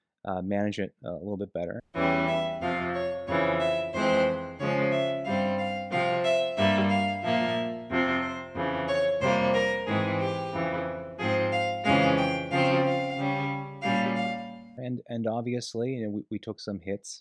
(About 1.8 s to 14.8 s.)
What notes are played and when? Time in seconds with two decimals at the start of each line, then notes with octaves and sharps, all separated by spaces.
1.95 E2 E3 G3 C#4
2.28 E5
2.61 F2 C3 F3 F5
2.95 C#5
3.27 F2 C#3 E3 C#5
3.60 E5
3.93 F2 E3 G#3 C4 C5
4.59 C#3 F3 G#3 C#4 C#5
4.92 E5
5.25 G2 G3 C4 F5
5.58 F5
5.91 C3 F3 C4 F5
6.24 E5
6.57 G2 G3 A#3 E5
6.90 F5
7.23 A#2 F3 A#3 E5
7.89 F2 C3 F3 C4
8.22 C5
8.55 F2 C#3 E3
8.88 C#5
9.20 F2 C3 G3 A#3 C5
9.54 A#4
9.86 G#2 E3 G#3 C4 G#4
10.20 G4
10.53 F2 C#3 E3
11.18 G#2 F3 C4 G#4
11.52 F5
11.84 F2 C#3 E3 G#3 C#4 F5
12.17 G5
12.50 C#3 F3 C4 F5
12.83 F5
13.16 C#3 G3 C#4
13.82 A#2 G3 C#4 F5
14.15 F5